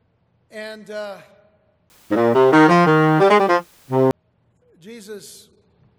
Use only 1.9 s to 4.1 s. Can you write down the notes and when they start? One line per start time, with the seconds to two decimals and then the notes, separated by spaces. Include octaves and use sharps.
2.11 G#2
2.16 A#2
2.34 C3
2.51 D#3
2.69 F3
2.86 D#3
3.20 G3
3.30 G#3
3.39 G3
3.47 F3
3.90 C3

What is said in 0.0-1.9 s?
and uh,